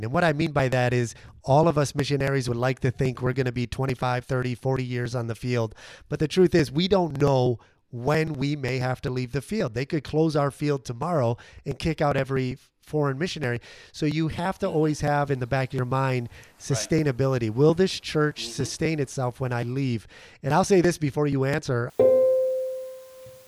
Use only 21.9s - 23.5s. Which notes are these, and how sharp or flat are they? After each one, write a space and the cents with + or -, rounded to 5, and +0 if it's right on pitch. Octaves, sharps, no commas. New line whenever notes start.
C5 -15